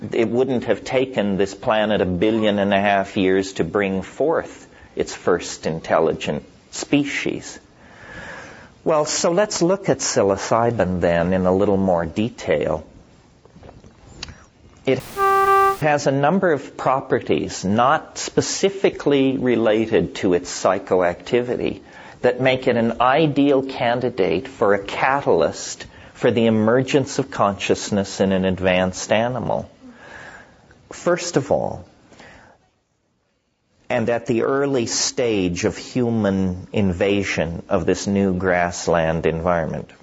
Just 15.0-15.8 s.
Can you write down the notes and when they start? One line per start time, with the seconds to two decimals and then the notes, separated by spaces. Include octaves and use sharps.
15.18 G4
15.46 G4